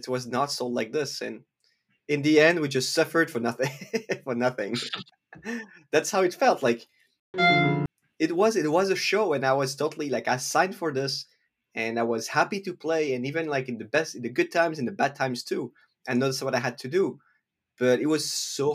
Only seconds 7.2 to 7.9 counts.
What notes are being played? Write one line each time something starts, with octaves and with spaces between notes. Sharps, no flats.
F#3
F3 F5
D3
C#3